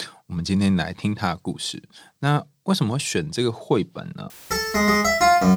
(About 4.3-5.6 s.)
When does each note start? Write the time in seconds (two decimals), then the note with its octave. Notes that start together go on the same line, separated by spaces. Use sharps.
4.51 A4
4.74 G#3
4.88 G#3
5.05 E5
5.21 F4
5.42 F#2